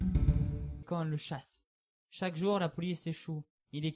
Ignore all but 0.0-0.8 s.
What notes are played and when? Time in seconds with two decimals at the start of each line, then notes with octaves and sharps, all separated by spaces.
0.01 F#3
0.15 D3
0.28 D3